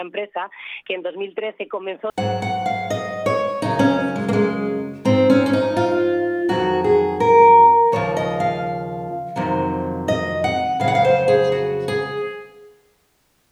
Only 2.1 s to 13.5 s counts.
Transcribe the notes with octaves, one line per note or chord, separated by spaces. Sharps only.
G#2 F#3 F#5
F#5
F5
D#5
C#5
F#2 C#3 F#3 D#4
C#4
G#3
A#3
G#3
G#2 F3 C4
C#4
C#4
D#4
F4
F2 D#3 F#3 F#4
G#4
A#4
D#2 C#3 F3 C#5
D#5
F5
F2 C3 D#3 F#3
D#5
F#5
F2 C#3 F#3 F5
F#5
F5
C5
G#4
F#4
G#4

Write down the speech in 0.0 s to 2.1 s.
empresa que en 2013 comenzó